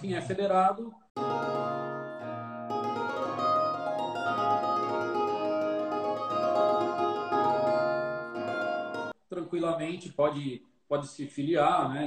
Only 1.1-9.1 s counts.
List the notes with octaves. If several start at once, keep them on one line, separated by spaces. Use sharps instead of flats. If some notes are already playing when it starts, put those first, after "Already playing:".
C#3 A#3 D#4 G#4
A#4
G#4
F4
A#2 A#3 D#4
G#4
G#4
A#4
C#5
D#5
D#3 C#4 F4 C#5
D#5
D#5
F5
G#5
A#5
F5
A#2 G#3 C#4 F4 D#5
G#4
G#4
D#5
G#4
C#5
A#4
G#4
G#4
D#3 G#3 D#4 G#4
A#4
G#4
F4
G#4
C#5
D#5
G#2 D#3 A#3 F4 D#5
C#5
G#4
G#4
F4
G#4
F4
D#2 C#3 A#3 D#4 G#4
A#4
G#4
F4
G#2 D#3 A#3 C#4 F4
F5
F5
A#4